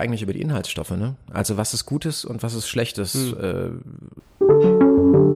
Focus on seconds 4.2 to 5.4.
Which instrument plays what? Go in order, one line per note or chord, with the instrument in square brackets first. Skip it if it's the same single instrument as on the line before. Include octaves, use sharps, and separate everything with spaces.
[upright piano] G4
[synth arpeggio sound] D3 [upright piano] A4
[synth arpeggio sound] F#3
C#4
F#2
[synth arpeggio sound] D3 [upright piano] G4